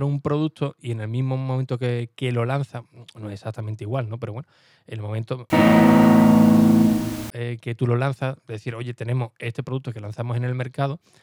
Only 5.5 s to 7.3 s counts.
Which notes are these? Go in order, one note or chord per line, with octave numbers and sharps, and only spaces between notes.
A2 E3 B3 D#4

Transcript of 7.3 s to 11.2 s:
eh, que tú lo lanzas, decir, oye, tenemos este producto que lanzamos en el mercado